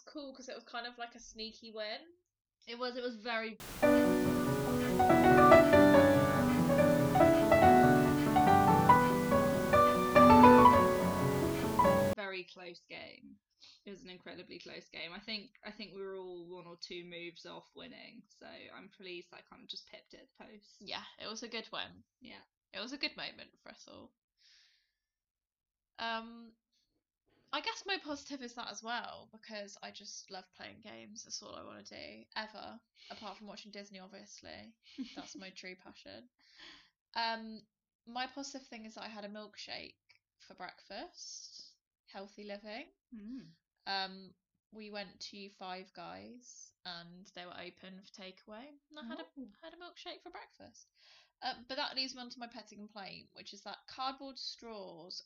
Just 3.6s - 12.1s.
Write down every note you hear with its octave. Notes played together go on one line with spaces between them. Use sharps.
B3 D4 D5
F#3
E2
C#3
B3
F#3
F#5
E2 E4 E5
F#4 F#5
D3
D5 D6
D4 E4 E5
G3 D4 D5
G2 C#4 C#5
D3
E2
E3
C#5
E2 D4 D5
C#3
F#5
D4 E4 E5
A3
E5
E2 F#4 F#5
D3
D4
A3
F#5
G2 G4 G5
E3 A4 A5
B3 B4 B5
G3
C#2 C#5 C#6
B2
B3 D5 D6
F#3
E2 D5 D6
A4 A5
B2
B4 B5
A3 C#6
B5
C#5 C#6
F#3
F#2
C#3
E4
A3
B5
G2 C#5 C#6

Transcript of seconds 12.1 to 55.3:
very close game. It was an incredibly close game. I think. I think we were all one or two moves off winning. So I'm pleased I kind of just pipped it post. Yeah, it was a good win. Yeah. It was a good moment for us all. Um, I guess my positive is that as well because I just love playing games. That's all I want to do ever, apart from watching Disney. Obviously, that's my true passion. Um, my positive thing is that I had a milkshake for breakfast. Healthy living. Mm. Um, we went to Five Guys and they were open for takeaway. And I had a Oh. had a milkshake for breakfast. Uh, but that leads me on to my petty complaint, which is that cardboard straws